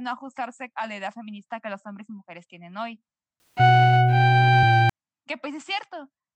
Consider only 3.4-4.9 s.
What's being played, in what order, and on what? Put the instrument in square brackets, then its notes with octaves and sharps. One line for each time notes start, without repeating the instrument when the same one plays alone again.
[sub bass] B2 [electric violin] F#5
[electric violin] G5
[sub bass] A#2